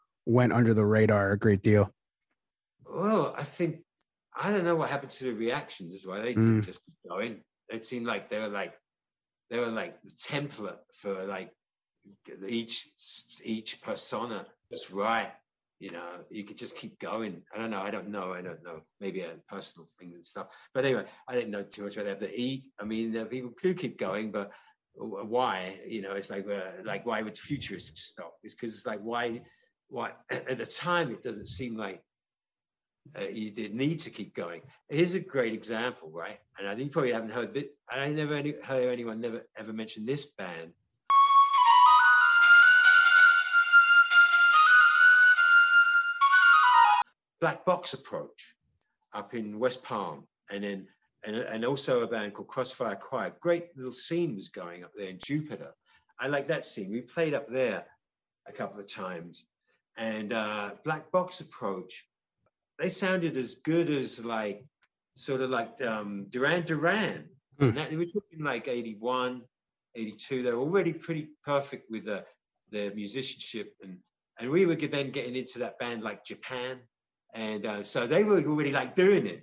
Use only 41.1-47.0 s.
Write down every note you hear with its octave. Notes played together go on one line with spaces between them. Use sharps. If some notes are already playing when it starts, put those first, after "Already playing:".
Already playing: C#6
C#6
B5
A#5
B5
D#6
F#6
F6
F6
F#6
F#6
F6
F6
F#6
F6
F6
F6
D#6
F#6
F6
F#6
F6
C#6
F#6
F6
D#6
B5
A#5
G#5